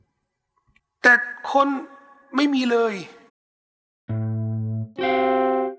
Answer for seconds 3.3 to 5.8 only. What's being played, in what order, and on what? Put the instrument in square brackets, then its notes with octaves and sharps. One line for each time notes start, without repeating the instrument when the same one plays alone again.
[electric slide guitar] A2
[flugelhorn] C4 [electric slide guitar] F#4 G4 F5